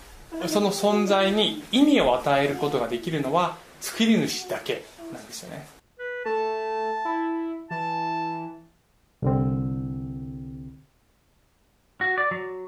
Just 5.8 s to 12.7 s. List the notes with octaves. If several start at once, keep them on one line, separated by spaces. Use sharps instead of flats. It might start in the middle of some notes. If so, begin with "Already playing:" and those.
B4
A3 A5
E4
E3 A5
C2 D3 C4
F#4
D5
F#3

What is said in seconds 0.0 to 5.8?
その存在に意味を与えることができるのは作り主だけなんですよね。